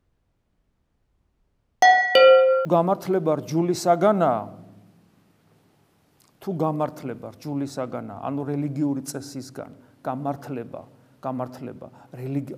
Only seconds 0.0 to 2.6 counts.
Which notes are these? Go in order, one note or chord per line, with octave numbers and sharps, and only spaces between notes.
F#5
C5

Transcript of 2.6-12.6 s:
გამართლება რჯულისაგანაა, თუ გამართლება რჯულისაგანაა, ანუ რელიგიური წესისგან, გამართლება, გამართლება, რელიგი,